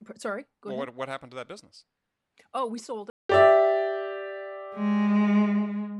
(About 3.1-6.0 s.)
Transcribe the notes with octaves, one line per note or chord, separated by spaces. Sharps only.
G4 D5 E5
G#3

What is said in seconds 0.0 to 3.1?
sorry, go Well, ahead. what, what happened to that business? Oh, we sold